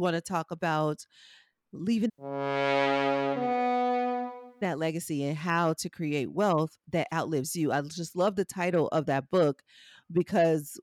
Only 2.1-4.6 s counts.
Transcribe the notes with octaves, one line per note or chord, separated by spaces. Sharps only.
C#3
B3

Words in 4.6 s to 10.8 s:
that legacy and how to create wealth that outlives you. I just love the title of that book because